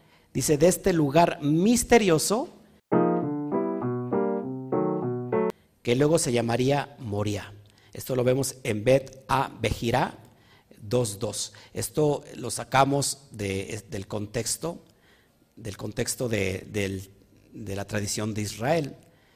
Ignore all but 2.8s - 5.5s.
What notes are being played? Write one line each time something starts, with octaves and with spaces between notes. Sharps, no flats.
F3 A#3 D#4 G#4
D3
G3 B3 E4
B2
G3 A#3 D4
C3
D#3 F#3 A3
B2
F#3 A3